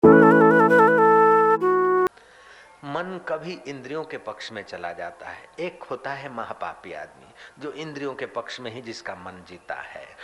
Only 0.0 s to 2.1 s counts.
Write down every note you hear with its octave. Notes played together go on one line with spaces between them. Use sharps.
E3 A3 C#4 A4
B4
A4
B4
A4
B4
A4
B4
A4
B4
A4
F#4